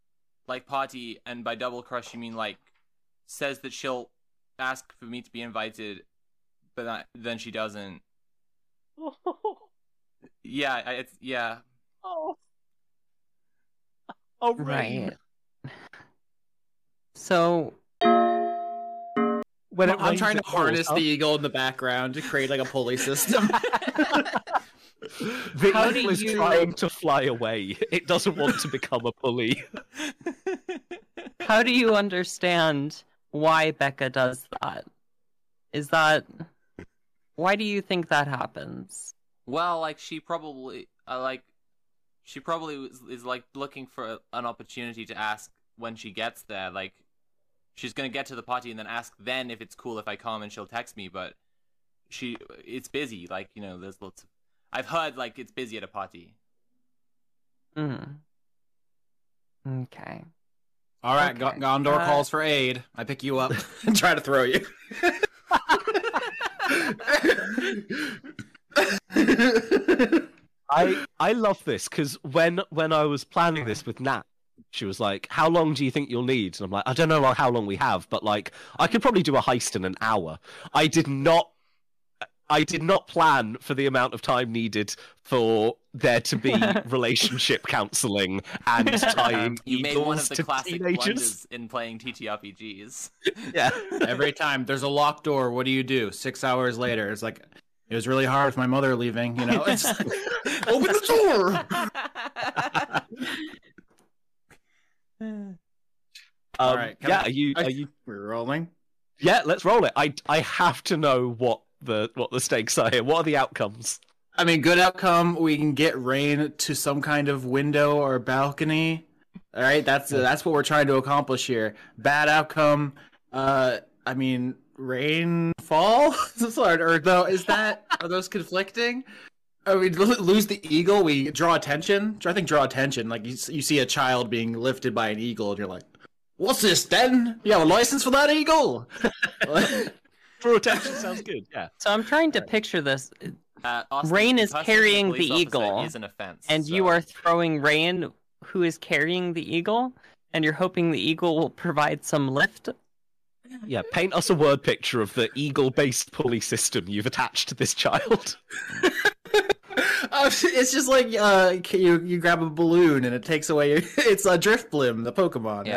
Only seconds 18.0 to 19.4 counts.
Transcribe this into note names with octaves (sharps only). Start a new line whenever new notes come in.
A#3 F4 G#4 F5
A#3 C#4 G#4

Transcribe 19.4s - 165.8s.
when it I'm trying to harness huh? the eagle in the background to create like a pulley system. the How eagle is you- trying to fly away it doesn't want to become a pulley how do you understand why Becca does that? Is that why do you think that happens? Well, like she probably, uh, like she probably is, is like looking for an opportunity to ask when she gets there. Like she's gonna get to the party and then ask then if it's cool if I come, and she'll text me. But she, it's busy. Like you know, there's lots. Of, I've heard like it's busy at a party. Hmm. Okay. All right, Go- Okay. Gondor Uh, calls for aid. I pick you up and try to throw you. I I love this because when when I was planning this with Nat, she was like, "How long do you think you'll need?" And I'm like, "I don't know how long we have, but like I could probably do a heist in an hour." I did not. I did not plan for the amount of time needed for there to be relationship counseling and tying You made one of the to classic teenagers. blunders in playing TTRPGs. Yeah, Every time there's a locked door, what do you do? Six hours later, it's like it was really hard with my mother leaving. You know, it's open the door. um, All right, yeah. I- are you I- are you? We're rolling. Yeah, let's roll it. I I have to know what the what the stakes are here. What are the outcomes? I mean, good outcome. We can get rain to some kind of window or balcony. All right, that's that's what we're trying to accomplish here. Bad outcome. Uh, I mean, rainfall. Sorry, or though is that are those conflicting? I mean, lose the eagle. We draw attention. I think draw attention. Like you, you see a child being lifted by an eagle, and you're like, "What's this? Then you have a license for that eagle?" Draw attention sounds good. Yeah. So I'm trying to picture this, Uh, Austin, Rain is carrying police the eagle, Is an offense, and so- you are throwing Rain, who is carrying the eagle, and you're hoping the eagle will provide some lift. Yeah. Paint us a word picture of the eagle-based pulley system you've attached to this child. Uh, it's just like uh, you you grab a balloon and it takes away. Your, it's a Drifblim, the Pokemon, Yeah.